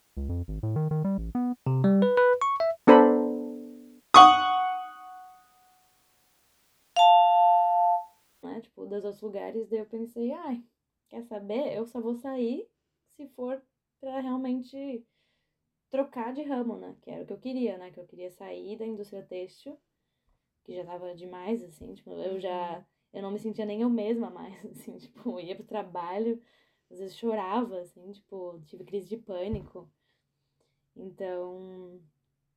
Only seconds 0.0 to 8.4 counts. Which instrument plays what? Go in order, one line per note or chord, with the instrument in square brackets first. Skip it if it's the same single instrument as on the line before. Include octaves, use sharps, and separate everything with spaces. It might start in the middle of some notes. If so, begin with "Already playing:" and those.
[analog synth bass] C#2
F2
G#1
A2
D#3
D#3
G3
A1
B3
[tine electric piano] C3
G3
B4
B4
C#6
E5
[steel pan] B3 D4 A4 C5 A#5 B5
[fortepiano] F#5 C#6 D#6
[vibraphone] F5 A5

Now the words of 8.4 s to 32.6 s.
né? Tipo, dos outros lugares, daí eu pensei, ai, quer saber? Eu só vou sair se for pra realmente trocar de ramo, né? Que era o que eu queria, né? Que eu queria sair da indústria têxtil, que já tava demais, assim, tipo, eu já uhum eu não me sentia nem eu mesma mais, assim, tipo, ia pro trabalho, às vezes chorava, assim, tipo, tive crise de pânico. Então,